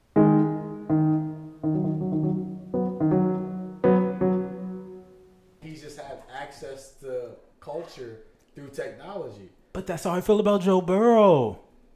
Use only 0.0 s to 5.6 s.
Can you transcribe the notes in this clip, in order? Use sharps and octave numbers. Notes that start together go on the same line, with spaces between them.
D#3 G#3
D#3
D#3
F#3
D#3
F#3
D#3
F#3
F#3 B3
D#3
F#3
F#3 B3
F#3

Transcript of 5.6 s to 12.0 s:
he's just had access to culture through technology. But that's how I feel about Joe Burrow.